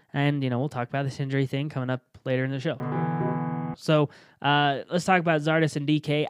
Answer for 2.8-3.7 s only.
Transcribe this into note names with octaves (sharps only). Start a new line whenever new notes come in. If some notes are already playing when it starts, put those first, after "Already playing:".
Already playing: B2 D3
E3
B2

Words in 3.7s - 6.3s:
So uh, let's talk about Zardes and Dike.